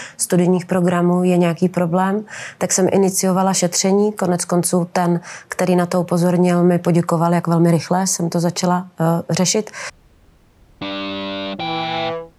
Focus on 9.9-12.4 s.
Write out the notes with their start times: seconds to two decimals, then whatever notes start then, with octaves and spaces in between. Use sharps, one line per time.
10.82 G3 D4
11.59 A#2 E3 G5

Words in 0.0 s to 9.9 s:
studijních programů je nějaký problém, tak jsem iniciovala šetření. Konec konců ten, který na to upozornil, mi poděkoval, jak velmi rychle jsem to začala řešit.